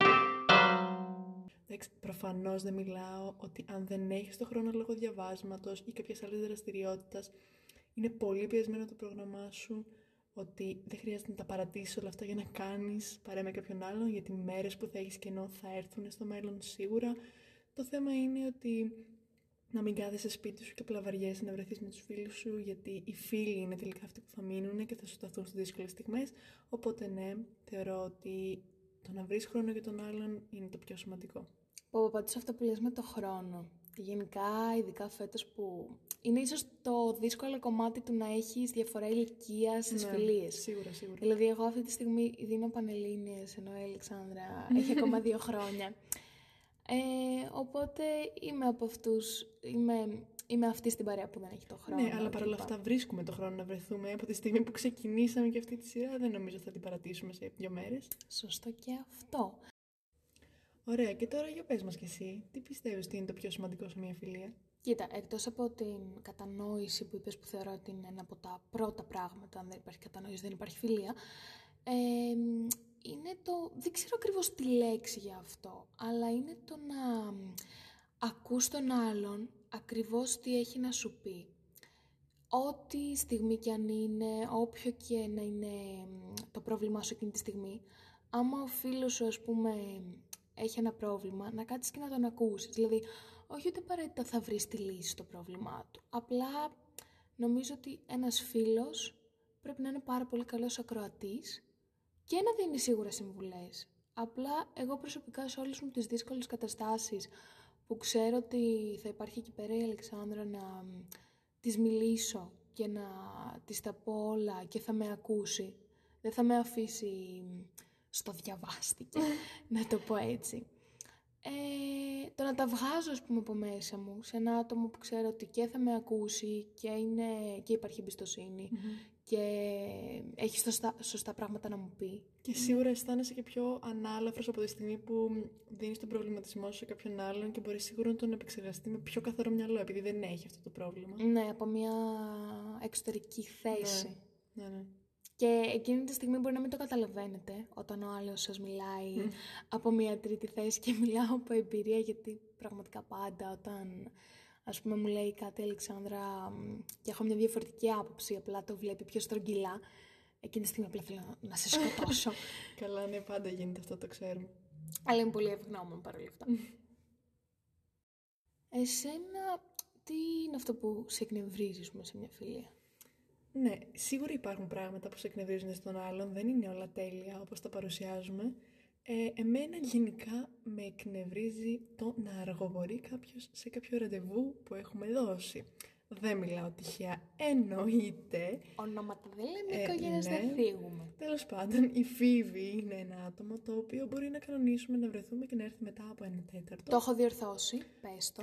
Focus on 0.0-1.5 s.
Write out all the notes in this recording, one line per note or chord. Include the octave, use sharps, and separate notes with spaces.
C4 G4
F#3 G3 B4 C5 F5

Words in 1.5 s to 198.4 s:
Εντάξει, προφανώς δεν μιλάω ότι αν δεν έχεις το χρόνο λόγω διαβάσματος ή κάποιες άλλες δραστηριότητας, είναι πολύ πιεσμένο το πρόγραμμά σου, ότι δεν χρειάζεται να τα παρατήσεις όλα αυτά για να κάνεις παρέα με κάποιον άλλον, γιατί μέρες που θα έχεις κενό θα έρθουν στο μέλλον σίγουρα. Το θέμα είναι ότι να μην κάθεσαι σπίτι σου και απλά βαριέσαι να βρεθείς με τους φίλους σου, γιατί οι φίλοι είναι τελικά αυτοί που θα μείνουν και θα σου σταθούν στις δύσκολες στιγμές. Οπότε, ναι, θεωρώ ότι το να βρεις χρόνο για τον άλλον είναι το πιο σημαντικό. Πω, πάντω αυτό που λες με το χρόνο. Γενικά, ειδικά φέτος που είναι ίσως το δύσκολο κομμάτι του να έχεις διαφορά ηλικίας στις ναι, φιλίες. Σίγουρα, σίγουρα. Δηλαδή, εγώ αυτή τη στιγμή δίνω πανελλήνιες, ενώ η Αλεξάνδρα έχει ακόμα δύο χρόνια. Ε, οπότε είμαι από αυτούς, είμαι, είμαι αυτή στην παρέα που δεν έχει το χρόνο. Ναι, αλλά παρόλα αυτά βρίσκουμε το χρόνο να βρεθούμε. Από τη στιγμή που ξεκινήσαμε και αυτή τη σειρά δεν νομίζω θα την παρατήσουμε σε δύο μέρες. Σωστό και αυτό. Ωραία, και τώρα για πες μας κι εσύ, τι πιστεύεις ότι είναι το πιο σημαντικό σε μια φιλία; Κοίτα, εκτός από την κατανόηση που είπες που θεωρώ ότι είναι ένα από τα πρώτα πράγματα, αν δεν υπάρχει κατανόηση δεν υπάρχει φιλία, ε, είναι το, δεν ξέρω ακριβώς τη λέξη για αυτό, αλλά είναι το να ακούς τον άλλον ακριβώς τι έχει να σου πει. Ό,τι στιγμή και αν είναι, όποιο και να είναι το πρόβλημά σου εκείνη τη στιγμή, άμα ο φίλος σου ας πούμε έχει ένα πρόβλημα, να κάτσεις και να τον ακούσεις. Δηλαδή, όχι ότι απαραίτητα θα βρεις τη λύση στο πρόβλημά του. Απλά νομίζω ότι ένας φίλος πρέπει να είναι πάρα πολύ καλός ακροατής και να δίνει σίγουρα συμβουλές. Απλά εγώ προσωπικά σε όλες μου τις δύσκολες καταστάσεις που ξέρω ότι θα υπάρχει εκεί πέρα η Αλεξάνδρα να της μιλήσω και να της τα πω όλα και θα με ακούσει. Δεν θα με αφήσει στο διαβάστηκε, να το πω έτσι. Ε, το να τα βγάζω, ας πούμε, από μέσα μου σε ένα άτομο που ξέρω ότι και θα με ακούσει και, είναι, και υπάρχει και έχει σωστά, σωστά πράγματα να μου πει. Και σίγουρα αισθάνεσαι και πιο ανάλαφρος από τη στιγμή που δίνεις τον προβληματισμό σου σε κάποιον άλλον και μπορείς σίγουρα να τον επεξεργαστεί με πιο καθαρό μυαλό επειδή δεν έχει αυτό το πρόβλημα. Ναι, από μια εξωτερική θέση. Ναι, ναι. ναι. Και εκείνη τη στιγμή μπορεί να μην το καταλαβαίνετε όταν ο άλλος σας μιλάει από μια τρίτη θέση και μιλάω από εμπειρία γιατί πραγματικά πάντα όταν ας πούμε μου λέει κάτι η Αλεξάνδρα και έχω μια διαφορετική άποψη, απλά το βλέπει πιο στρογγυλά, εκείνη τη στιγμή απλά θέλω να σε σκοτώσω. Καλά, ναι, πάντα γίνεται αυτό, το ξέρουμε. Αλλά είμαι πολύ ευγνώμων παρόλα αυτά. Εσένα, τι είναι αυτό που σε εκνευρίζεις σε μια φιλία; Ναι, σίγουρα υπάρχουν πράγματα που σε εκνευρίζουν στον άλλον, δεν είναι όλα τέλεια όπως τα παρουσιάζουμε. Ε, εμένα γενικά με εκνευρίζει το να αργοβορεί κάποιος σε κάποιο ραντεβού που έχουμε δώσει. Δεν μιλάω τυχαία, εννοείται. Ονόματα δεν λέμε, ε, οικογένειες ναι. δεν θίγουμε. Τέλος πάντων, η Φίβη είναι ένα άτομο το οποίο μπορεί να κανονίσουμε να βρεθούμε και να έρθει μετά από ένα τέταρτο. Το έχω διορθώσει, πες το.